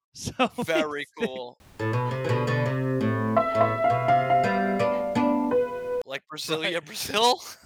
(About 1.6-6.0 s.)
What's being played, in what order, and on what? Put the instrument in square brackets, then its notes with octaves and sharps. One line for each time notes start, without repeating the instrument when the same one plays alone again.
[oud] A2
B2
C3
E3
B2 D3
B2 D3
C3
A2
[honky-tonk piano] E5
[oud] A2
[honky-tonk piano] E5
F5
[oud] B2
[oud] C3 [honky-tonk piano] F5
[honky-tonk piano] F5
[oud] G3 B3
B3 D4
B3 D4
[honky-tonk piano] B4